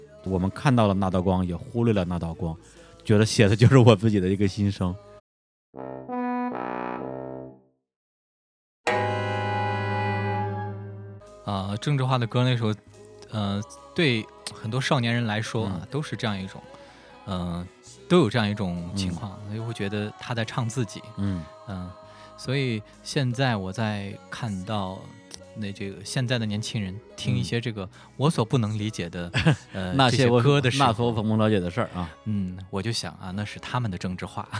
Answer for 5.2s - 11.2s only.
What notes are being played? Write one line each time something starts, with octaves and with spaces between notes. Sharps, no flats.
C2
B3
B1
C2
G#2 B2 G3 C4 B4 G#5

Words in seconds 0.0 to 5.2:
我们看到了那道光，也忽略了那道光，觉得写的就是我自己的一个心声。